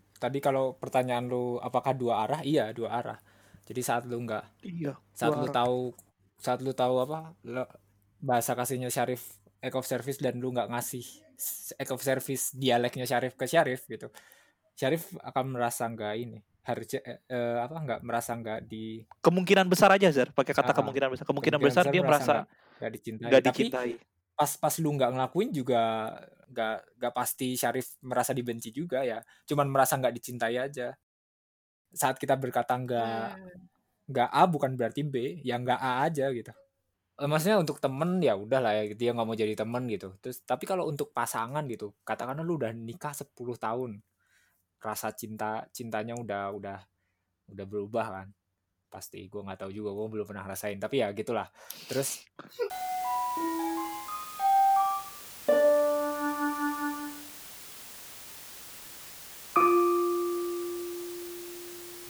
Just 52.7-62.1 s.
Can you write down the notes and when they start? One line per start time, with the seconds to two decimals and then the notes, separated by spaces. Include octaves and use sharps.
52.71 F#5
53.04 B5
53.37 E4
53.59 G#5
53.77 C6
54.08 D#6
54.40 G5
54.76 D6
55.48 D4 D5
59.56 F4 D6 D#6